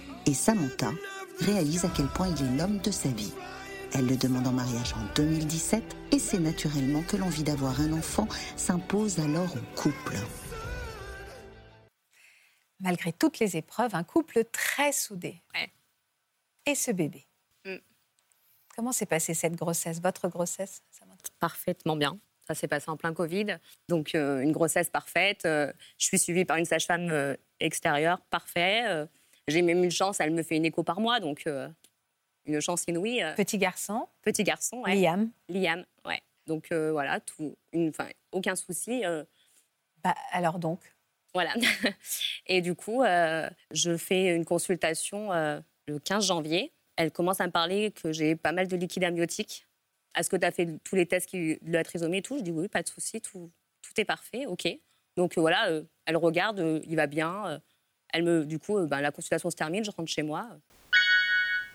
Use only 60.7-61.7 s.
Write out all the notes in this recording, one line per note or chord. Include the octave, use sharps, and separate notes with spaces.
F#6 G#6 A#6 C#7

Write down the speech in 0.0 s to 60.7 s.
Et Samantha réalise à quel point il est l'homme de sa vie. Elle le demande en mariage en 2017 et c'est naturellement que l'envie d'avoir un enfant s'impose alors au couple. Malgré toutes les épreuves, un couple très soudé. Ouais. Et ce bébé. Mm. Comment s'est passée cette grossesse, votre grossesse, parfaitement bien. Ça s'est passé en plein Covid. Donc, euh, une grossesse parfaite. Euh, je suis suivie par une sage-femme euh, extérieure, parfait. Euh, J'ai même une chance, elle me fait une écho par mois. Donc, euh, une chance inouïe. Euh, Petit garçon, Petit garçon, ouais. Liam. Liam, ouais. Donc, euh, voilà, tout, une, aucun souci. euh, Bah, alors donc, Voilà. Et du coup, euh, je fais une consultation euh, le 15 janvier. Elle commence à me parler que j'ai pas mal de liquide amniotique. Est-ce que tu as fait tous les tests qui, de la trisomie et tout? Je dis oui, pas de souci, tout, tout est parfait, ok. Donc euh, voilà, elle regarde, il va bien. elle me, du coup, ben, la consultation se termine, je rentre chez moi,